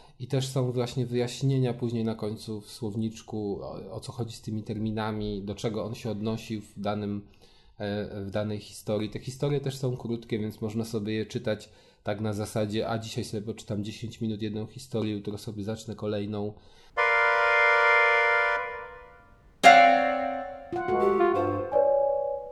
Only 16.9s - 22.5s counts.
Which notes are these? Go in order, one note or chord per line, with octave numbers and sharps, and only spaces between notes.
A#4 B4 D5 F5 C6
C4 C#5 D5 F5 F#5
F4 F#5
C#2 F#4 A4
G4
F4
G2 C5
B4 C#5 D5 G#5